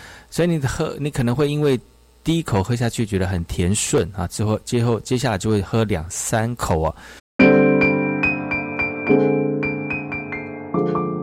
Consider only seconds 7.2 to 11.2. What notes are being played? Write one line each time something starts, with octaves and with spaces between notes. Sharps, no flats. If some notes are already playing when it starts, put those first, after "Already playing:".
D3 G3 C4 D7
D7
D#7
D7
D7
D3 G#3 C4 D7
D7
D#7
D7
C7
D3 F3 G#3 D6
D6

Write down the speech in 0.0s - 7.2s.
所以你喝你可能会因为第一口喝下去觉得很甜顺啊，之后之后接下来就会喝两三口啊，